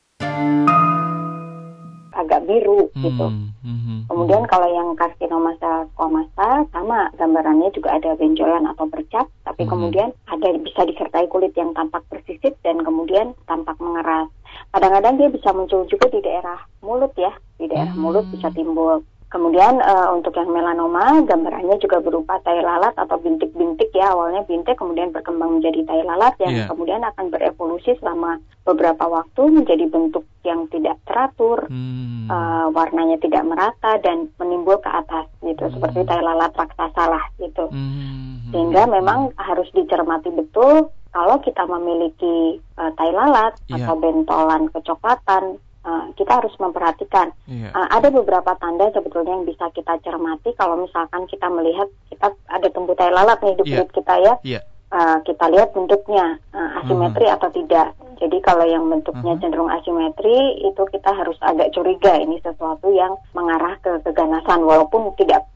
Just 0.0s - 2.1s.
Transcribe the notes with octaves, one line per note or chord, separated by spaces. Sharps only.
D3 D4 F5
E3 F5 D#6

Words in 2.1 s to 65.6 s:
agak biru hmm, gitu hmm, kemudian hmm. kalau yang karsinoma squamata sama gambarannya juga ada benjolan atau bercak tapi hmm. kemudian ada bisa disertai kulit yang tampak persisip dan kemudian tampak mengeras kadang-kadang dia bisa muncul juga di daerah mulut ya di daerah hmm. mulut bisa timbul Kemudian uh, untuk yang melanoma gambarannya juga berupa tai lalat atau bintik-bintik ya awalnya bintik kemudian berkembang menjadi tai lalat yang yeah. kemudian akan berevolusi selama beberapa waktu menjadi bentuk yang tidak teratur, hmm. uh, warnanya tidak merata dan menimbul ke atas gitu hmm. seperti tai lalat raksasa lah gitu. Hmm. Sehingga memang harus dicermati betul kalau kita memiliki uh, tai lalat yeah. atau bentolan kecoklatan uh, kita harus memperhatikan. Yeah. Iya. Uh, ada beberapa tanda sebetulnya yang bisa kita cermati kalau misalkan kita melihat kita ada tumbuh tai lalat nih di iya. kulit yeah. kita ya. Yeah. Uh, kita lihat bentuknya uh, asimetri -huh. atau tidak. Jadi kalau yang bentuknya uh-huh. cenderung asimetri itu kita harus agak curiga ini sesuatu yang mengarah ke keganasan walaupun tidak